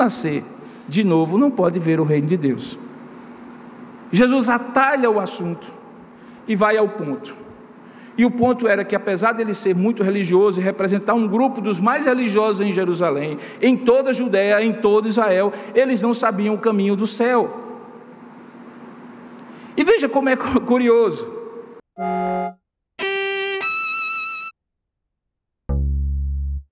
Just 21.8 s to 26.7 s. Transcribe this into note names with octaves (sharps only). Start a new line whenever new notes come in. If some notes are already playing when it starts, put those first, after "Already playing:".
F#3 G#4 F5
G4
E6
C#2